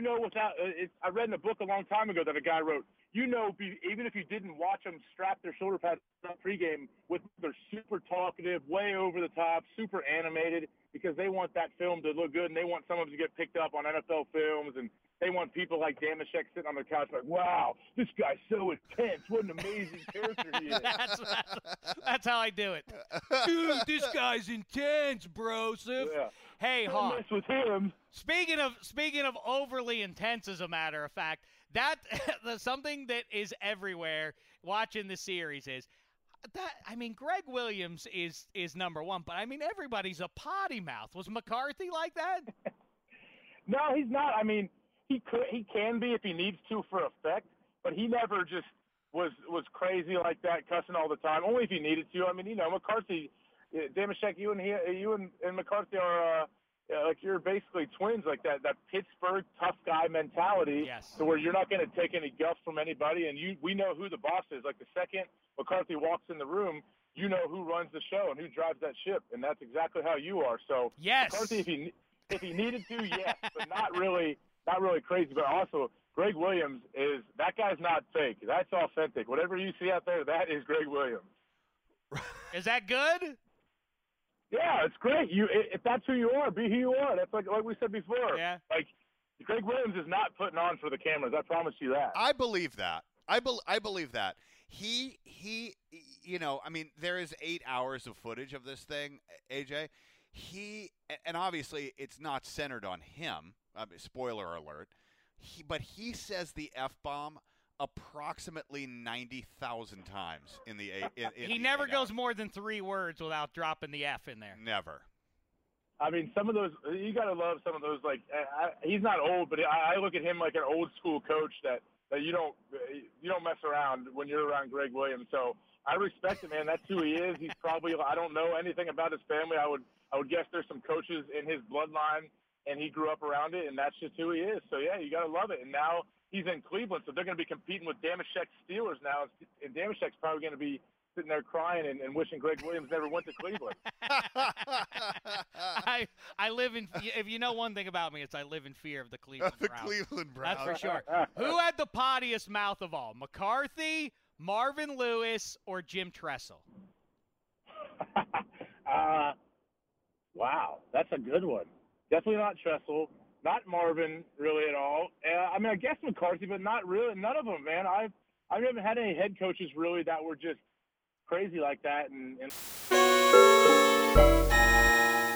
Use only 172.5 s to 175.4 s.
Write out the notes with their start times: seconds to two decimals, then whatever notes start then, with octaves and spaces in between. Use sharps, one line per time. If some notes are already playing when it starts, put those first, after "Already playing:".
172.91 B3 F4 F#4 C#5
173.33 A#3 G4 A4 B4
173.65 D4 A#4
174.15 F#1 E4 A#4 D5 F#5
174.51 A#2 E4 G#5 A#6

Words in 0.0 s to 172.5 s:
know without. Uh, it, I read in a book a long time ago that a guy wrote. You know, be, even if you didn't watch them strap their shoulder pads pregame, with they're super talkative, way over the top, super animated, because they want that film to look good and they want some of them to get picked up on NFL films and they want people like Dameshek sitting on their couch like, wow, this guy's so intense. What an amazing character he is. that's, that's, that's how I do it. Dude, this guy's intense, bro. Yeah. Hey, Hawk. mess with him. Speaking of speaking of overly intense, as a matter of fact, that the, something that is everywhere watching the series is that I mean Gregg Williams is is number one, but I mean everybody's a potty mouth. Was McCarthy like that? No, he's not. I mean, he could, he can be if he needs to for effect, but he never just was was crazy like that, cussing all the time. Only if he needed to. I mean, you know, McCarthy, uh, Dameshek, you and he, you and, and McCarthy are. Uh, uh, like you're basically twins, like that that Pittsburgh tough guy mentality, Yes. to where you're not going to take any guff from anybody, and you we know who the boss is. Like the second McCarthy walks in the room, you know who runs the show and who drives that ship, and that's exactly how you are. So Yes. McCarthy, if he if he needed to, yes, but not really not really crazy. But also, Gregg Williams is that guy's not fake. That's authentic. Whatever you see out there, that is Gregg Williams. Is that good? Yeah, it's great. You if that's who you are, be who you are. That's like like we said before. Yeah. Like Gregg Williams is not putting on for the cameras. I promise you that. I believe that. I, bel I believe that. He he you know, I mean there is 8 hours of footage of this thing, AJ. He and obviously it's not centered on him. I mean, spoiler alert. He, but he says the F bomb approximately 90,000 times in the eight, in, in he the never eight goes hours. more than three words without dropping the F in there. Never. I mean, some of those you got to love some of those. Like I, I, he's not old, but I, I look at him like an old school coach that that you don't you don't mess around when you're around Gregg Williams. So I respect him, man. That's who he is. He's probably I don't know anything about his family. I would I would guess there's some coaches in his bloodline, and he grew up around it, and that's just who he is. So yeah, you got to love it. And now he's in Cleveland, so they're going to be competing with Dameshek's Steelers now, and Dameshek's probably going to be sitting there crying and, and wishing Gregg Williams never went to Cleveland. I I live in. If you know one thing about me, it's I live in fear of the Cleveland the Browns. Cleveland Browns. That's for sure. Who had the pottiest mouth of all? McCarthy, Marvin Lewis, or Jim Tressel? Uh, wow, that's a good one. Definitely not Tressel, not Marvin really at all. Uh, I mean, I guess McCarthy, but not really. None of them, man. I've I haven't had any head coaches really that were just crazy like that. And, and